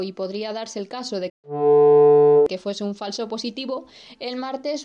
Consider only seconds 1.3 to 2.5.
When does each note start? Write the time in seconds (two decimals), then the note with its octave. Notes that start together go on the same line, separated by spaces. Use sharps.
1.46 D3